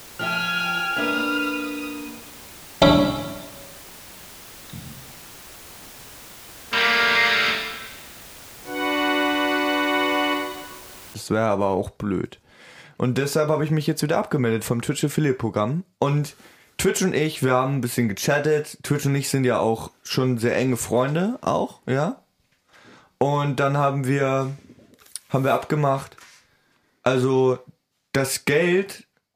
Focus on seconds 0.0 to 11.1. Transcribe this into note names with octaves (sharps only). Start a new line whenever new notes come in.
F3 E5 G5 G#5 F6
A#3 D4 B4 E5 D#6
G3 C#4 D4 E4 G4
G3 A3 A#3
D4 F#4 B4 F#5